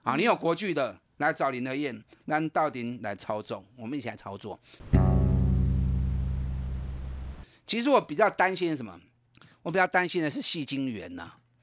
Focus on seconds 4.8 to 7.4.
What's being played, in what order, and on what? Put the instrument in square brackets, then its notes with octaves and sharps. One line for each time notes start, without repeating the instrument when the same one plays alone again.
[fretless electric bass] C2 F#2